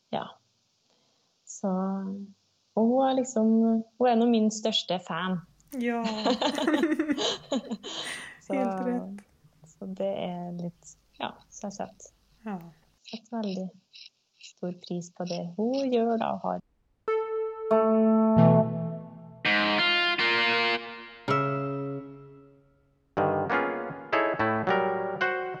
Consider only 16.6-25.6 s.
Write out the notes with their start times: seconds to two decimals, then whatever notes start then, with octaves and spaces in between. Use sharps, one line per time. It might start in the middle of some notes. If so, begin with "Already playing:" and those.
17.08 A4
17.71 A3
18.36 B2 E3 A3
19.45 G#2
19.78 F4
20.19 A#3 F4
21.28 C#3 E5
23.17 G2 D3 D#3
23.50 A#3 B3 C#4 F4 G#4
24.13 D#4 E4 G#4 A4 C#5
24.39 A2 A3 E4
24.67 F#3 G3 A#4
25.21 F#4 C5 F#5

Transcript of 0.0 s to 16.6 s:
ja. Så Og hun er liksom Hun er nå min største fan. Ja. så, Helt rett. Så det er litt Ja, så jeg setter, ja. veldig stor pris på det hun gjør da, og har